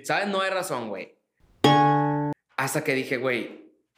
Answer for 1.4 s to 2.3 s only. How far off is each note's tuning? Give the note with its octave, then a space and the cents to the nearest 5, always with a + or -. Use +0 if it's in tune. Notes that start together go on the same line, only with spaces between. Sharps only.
D3 +0 G#5 +0 C#6 -10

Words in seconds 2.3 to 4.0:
Hasta que dije, güey,